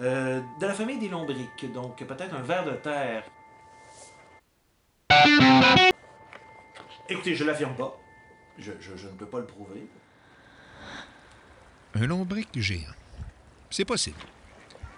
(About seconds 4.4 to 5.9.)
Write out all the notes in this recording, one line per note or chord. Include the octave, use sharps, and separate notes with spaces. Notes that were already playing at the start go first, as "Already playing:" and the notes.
D5 F#5
D4
C3
C4 B4
F#4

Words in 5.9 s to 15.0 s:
Écoutez, je l'affirme pas. Je, je- je ne peux pas le prouver. Un lombric géant. C'est possible.